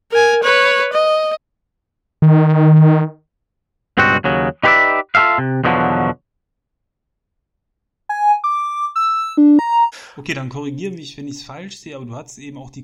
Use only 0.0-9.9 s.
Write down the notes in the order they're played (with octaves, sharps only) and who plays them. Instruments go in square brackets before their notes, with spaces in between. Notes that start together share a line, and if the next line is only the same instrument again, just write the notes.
[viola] A#4 G#5
B4 C#5
D#5
[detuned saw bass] D#3
[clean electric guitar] C#2 G2 B2 C4 F#4
D#2 C#3 F#3
D#4 G4 B4 C5 D5 E5
F4 F#4 A4 E5 F5
C3
E2 B2 D3 F3 F#3
[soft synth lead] G#5
D6
E6
D4
A#5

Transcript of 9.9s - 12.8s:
Okay, dann korrigiere mich, wenn ich es falsch sehe, aber du hast eben auch die